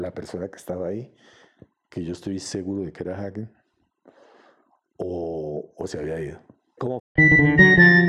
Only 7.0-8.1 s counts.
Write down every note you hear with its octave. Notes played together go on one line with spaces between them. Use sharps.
D#3 B6
D#3
D3
F#3 A#6
F3 A6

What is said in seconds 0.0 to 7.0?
la persona que estaba ahí, que yo estoy seguro de que era Hacking, o, o se había ido. Como